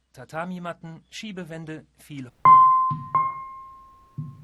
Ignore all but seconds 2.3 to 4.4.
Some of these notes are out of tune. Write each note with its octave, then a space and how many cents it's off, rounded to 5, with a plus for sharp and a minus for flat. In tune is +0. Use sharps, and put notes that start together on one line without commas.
C6 -15
C6 +25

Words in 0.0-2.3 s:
Tatami-Matten, Schiebewände, viel